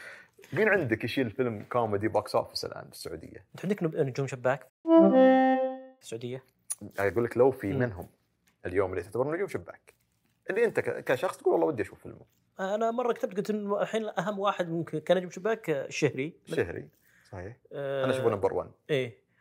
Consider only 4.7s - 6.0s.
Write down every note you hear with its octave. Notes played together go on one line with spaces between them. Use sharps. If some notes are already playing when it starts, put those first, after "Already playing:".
E4
G3
C4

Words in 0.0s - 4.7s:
مين عندك يشيل فيلم كوميدي box office الآن في السعودية؟ انت عندك نجوم شباك في